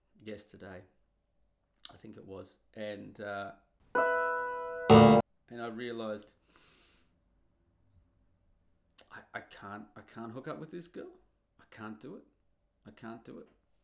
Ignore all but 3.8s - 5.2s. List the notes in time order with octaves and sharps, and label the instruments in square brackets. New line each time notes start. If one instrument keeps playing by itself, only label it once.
[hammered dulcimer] B4 E5
[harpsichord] D2 [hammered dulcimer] A#2 G3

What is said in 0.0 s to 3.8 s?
yesterday, I think it was, and uh,